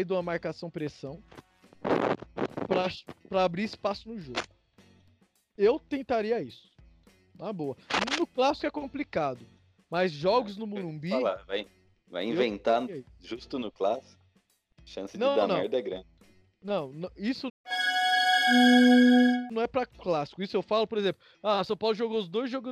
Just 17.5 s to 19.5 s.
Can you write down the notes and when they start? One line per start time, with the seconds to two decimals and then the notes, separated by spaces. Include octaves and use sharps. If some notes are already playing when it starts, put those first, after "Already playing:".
17.71 F#5 G#6
18.49 B3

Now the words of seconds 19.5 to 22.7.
não é para clássico. Isso eu falo, por exemplo, ah, São Paulo jogou os dois jogos